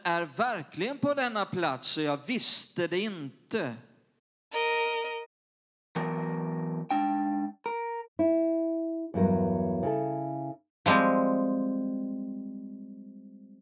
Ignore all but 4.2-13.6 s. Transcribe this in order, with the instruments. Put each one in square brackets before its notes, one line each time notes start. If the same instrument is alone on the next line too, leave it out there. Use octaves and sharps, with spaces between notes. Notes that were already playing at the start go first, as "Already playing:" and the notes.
[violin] A#4 D#5
[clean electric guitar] E3 F#3 B3 A#4 D5
G#2 D4 G5
A#4
[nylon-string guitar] E4
E2 G2 F#3 A#4
C#3 E4 A4
[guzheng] F3 G3 G#3 C4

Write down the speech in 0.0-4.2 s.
är verkligen på denna plats och jag visste det inte.